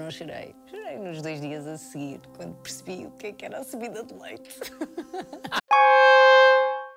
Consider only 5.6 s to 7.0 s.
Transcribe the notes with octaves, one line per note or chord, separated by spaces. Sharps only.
C5 G#5 C#6